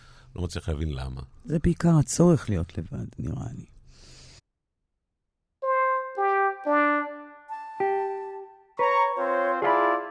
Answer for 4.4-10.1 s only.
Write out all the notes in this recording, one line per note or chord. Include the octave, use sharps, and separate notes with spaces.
C5
G4
D4
A5
G4
B4 C#5 A#5 C#6
C4 F4 C5 C#5
E4 F4 G#4 D5 F5 A5 B5